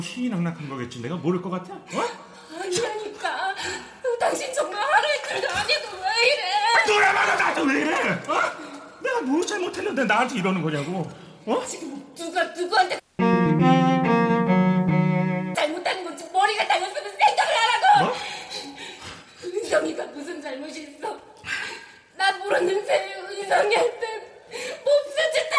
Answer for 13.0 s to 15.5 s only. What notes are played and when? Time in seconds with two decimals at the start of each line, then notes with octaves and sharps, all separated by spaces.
13.19 F#3 A#3
13.33 F3
13.46 D#3
13.59 F3 C4
14.03 A#3
14.47 F#3
14.88 D#3 F#3